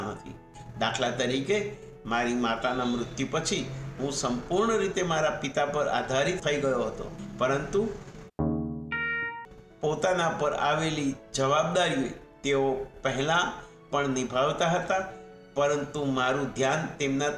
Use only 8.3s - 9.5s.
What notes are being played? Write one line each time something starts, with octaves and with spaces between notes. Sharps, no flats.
D#2 C#3
A#4